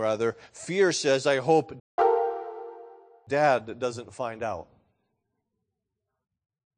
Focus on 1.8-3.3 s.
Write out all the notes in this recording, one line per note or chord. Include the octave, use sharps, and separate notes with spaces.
F4 G4 A4 A#4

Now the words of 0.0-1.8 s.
rather, fear says, I hope